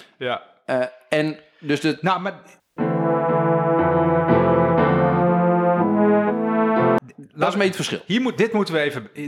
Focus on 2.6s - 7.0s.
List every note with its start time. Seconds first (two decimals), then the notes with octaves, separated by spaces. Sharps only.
2.78 D3 E3 A3 C4 E4
3.28 D3 A3 E4
3.78 F2 D3 F3
4.28 F2 C3 F3 A3 E4
4.77 E2 D3 F3 A3 C4 E4
5.27 E3 A3 E4
5.77 A2 E3 G#3 B3 E4
6.26 E3 A3 B3 E4
6.76 C3 F3 B3 F4